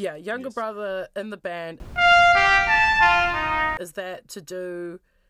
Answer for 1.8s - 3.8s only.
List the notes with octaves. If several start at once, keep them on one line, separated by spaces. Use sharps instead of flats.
F5
G4
A5
F4
D#4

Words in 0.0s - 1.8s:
Yeah, younger yes. brother in the band.